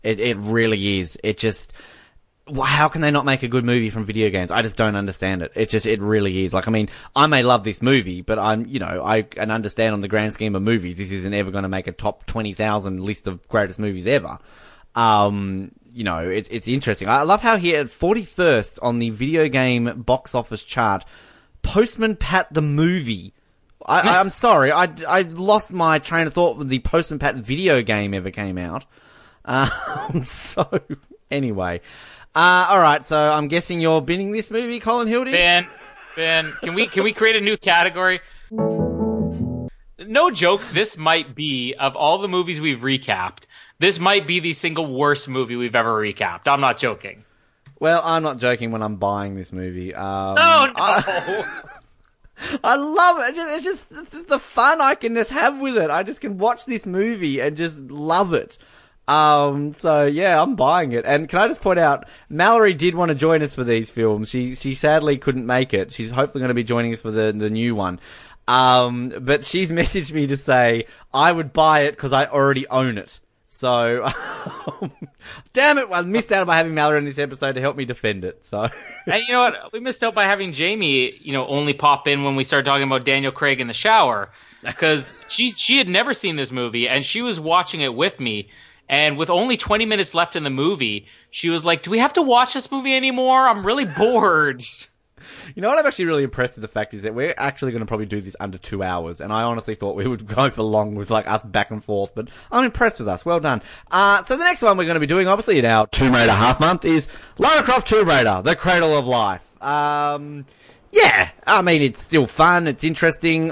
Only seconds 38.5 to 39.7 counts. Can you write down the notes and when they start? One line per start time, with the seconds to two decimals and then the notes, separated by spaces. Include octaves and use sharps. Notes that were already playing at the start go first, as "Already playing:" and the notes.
Already playing: A3
38.58 E3 A4 C#5
38.78 E2 B4
38.99 A3 A4
39.20 E2
39.40 B2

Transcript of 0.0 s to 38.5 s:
It it really is. It just how can they not make a good movie from video games? I just don't understand it. It just it really is. Like I mean, I may love this movie, but I'm you know I can understand on the grand scheme of movies, this isn't ever going to make a top twenty thousand list of greatest movies ever. Um, you know, it's it's interesting. I love how here at forty first on the video game box office chart, Postman Pat the movie. I, I'm sorry, I, I lost my train of thought when the Postman Pat video game ever came out. Um, so, anyway. Uh, alright, so I'm guessing you're binning this movie, Colin Hildy? Ben, Ben, can we can we create a new category?